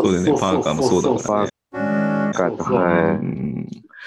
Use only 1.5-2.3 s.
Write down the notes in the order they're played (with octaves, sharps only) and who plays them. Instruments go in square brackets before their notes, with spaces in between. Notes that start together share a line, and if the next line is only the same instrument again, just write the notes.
[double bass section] A2 D#3 G#3 [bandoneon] C#4 D4 F#4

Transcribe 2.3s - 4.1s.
ーカーと。はん